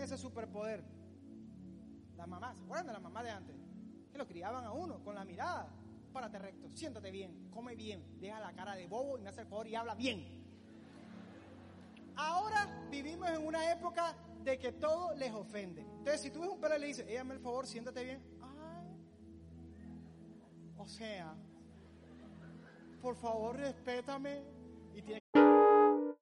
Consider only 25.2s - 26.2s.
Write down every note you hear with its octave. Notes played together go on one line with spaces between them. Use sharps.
D4 G#4 A#4 B4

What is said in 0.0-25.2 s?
ese superpoder. Las mamás, ¿se acuerdan de la mamá de antes? Que lo criaban a uno con la mirada. Párate recto, siéntate bien, come bien, deja la cara de bobo y me hace el favor y habla bien. Ahora vivimos en una época de que todo les ofende. Entonces, si tú ves un perro y le dices, ella el favor, siéntate bien. O sea, por favor, respétame y tiene